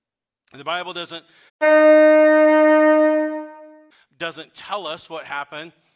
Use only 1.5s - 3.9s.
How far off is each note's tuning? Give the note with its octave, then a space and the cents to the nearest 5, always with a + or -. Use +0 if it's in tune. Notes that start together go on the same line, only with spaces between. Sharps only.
D#4 -20